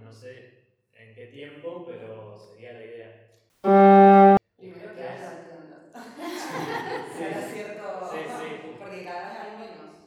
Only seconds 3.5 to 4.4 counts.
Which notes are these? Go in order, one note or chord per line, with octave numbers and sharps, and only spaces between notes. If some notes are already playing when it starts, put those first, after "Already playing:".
G3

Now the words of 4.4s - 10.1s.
Primero que haya tiendas. Que haya cierto. Sí, sí. Porque cada vez hay menos.